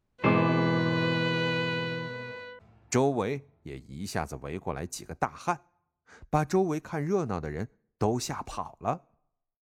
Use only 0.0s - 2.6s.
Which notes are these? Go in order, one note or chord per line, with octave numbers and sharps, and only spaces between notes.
G#1 B2 E3 G#3 B4 C5 D6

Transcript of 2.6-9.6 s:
周围也一下子围过来几个大汉，把周围看热闹的人都吓跑了。